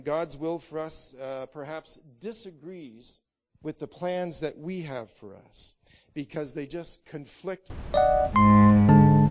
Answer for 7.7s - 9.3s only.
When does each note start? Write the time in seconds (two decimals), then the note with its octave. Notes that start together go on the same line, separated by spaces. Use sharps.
7.94 D5 D#5 F#5
8.36 G#2 C6
8.89 D3 G#3 A5